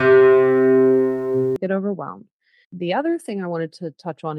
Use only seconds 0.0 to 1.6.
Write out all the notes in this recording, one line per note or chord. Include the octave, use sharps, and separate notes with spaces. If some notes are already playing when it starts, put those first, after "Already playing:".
Already playing: C3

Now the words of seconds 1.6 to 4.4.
get overwhelmed. The other thing I wanted to touch on